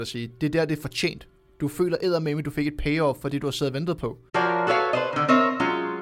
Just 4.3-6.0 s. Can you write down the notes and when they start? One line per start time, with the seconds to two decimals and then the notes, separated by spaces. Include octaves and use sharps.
4.34 F3 F4 F#4 A#4 C#5 D5
4.67 F#4 A4 B4 C#5 F5
4.93 B4 C5 D#5
5.13 D3 D#3
5.28 C4 A#4 C#5 D#5 E5
5.60 F#3 G#3 C#4 F4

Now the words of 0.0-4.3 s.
at sige, det er der, det er fortjent. Du føler eddermame, du fik et payoff for det, du har siddet og ventet på.